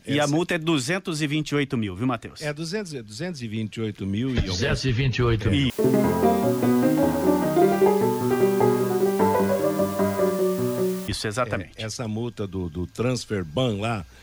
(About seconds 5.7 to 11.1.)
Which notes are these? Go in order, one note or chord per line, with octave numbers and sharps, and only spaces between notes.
A3
C3
G#3
F2 A3
G3 A#3
B2 C#4
B2 B3
D#3 C4
E2 C#4
C#4
F#3 D4
D#3 D#4
F4
G3
G4
G3 G#4
B2 A4
B2
G4
G3
B2 G#4
G3
F#4
G3
G4
G2 A4
G2 B4
C#5
D#3 D5
G2 D5
G2 D#5
F#3 D5
F#3
B2
F#3